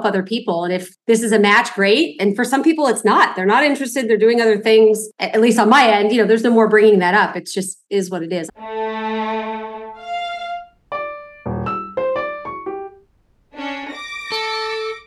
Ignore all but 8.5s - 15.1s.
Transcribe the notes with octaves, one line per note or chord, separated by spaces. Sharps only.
A3
F5
D5
D#1
E6
C5
D5
C#6
G4
C#4 D4
D6 A#6
A4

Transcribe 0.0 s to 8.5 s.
other people. And if this is a match great. And for some people it's not. They're not interested. They're doing other things at least on my end you know there's no more bringing that up. It's just is what it is.